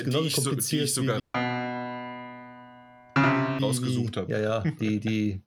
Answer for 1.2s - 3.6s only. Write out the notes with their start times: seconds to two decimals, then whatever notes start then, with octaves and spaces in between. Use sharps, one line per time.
1.34 B2
3.16 C#3
3.23 C3